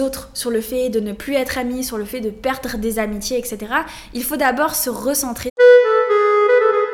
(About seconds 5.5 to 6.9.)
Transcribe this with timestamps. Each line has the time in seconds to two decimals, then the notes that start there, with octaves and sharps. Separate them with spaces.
5.59 B4
5.83 A4
6.09 G#4
6.48 B4
6.60 A4
6.72 G#4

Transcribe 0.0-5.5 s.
autres sur le fait de ne plus être amis, sur le fait de perdre des amitiés, etc., il faut d'abord se recentrer